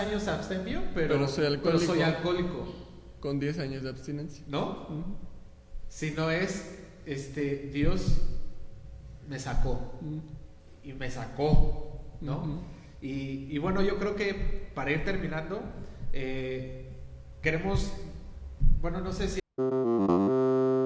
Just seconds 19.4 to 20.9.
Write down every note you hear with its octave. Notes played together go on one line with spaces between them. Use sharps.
C3
C3
A#2
G2
F2
G2
C3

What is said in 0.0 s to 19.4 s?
años abstemio, pero, Pero soy pero alcohólico. soy alcohólico, Con 10 años de abstinencia. ¿no? Si no es, este, Dios me sacó y me sacó, ¿no? Y bueno, yo creo que para ir terminando, eh, queremos, bueno, no sé si